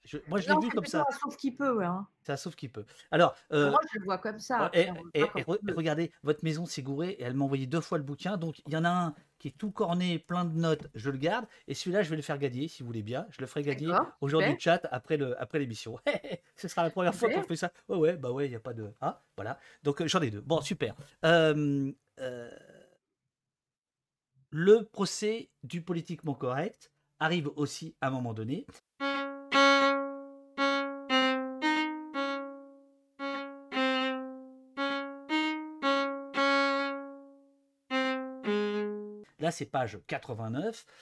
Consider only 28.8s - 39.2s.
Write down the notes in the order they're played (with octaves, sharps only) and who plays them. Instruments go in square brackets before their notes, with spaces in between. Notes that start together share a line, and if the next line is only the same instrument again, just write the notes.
[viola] C#4
C#4
C#4
C4
D#4
C#4
C#4
C4
C#4
D#4
C#4
C#4
C4
G#3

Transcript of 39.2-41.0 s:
Là, c'est page 89.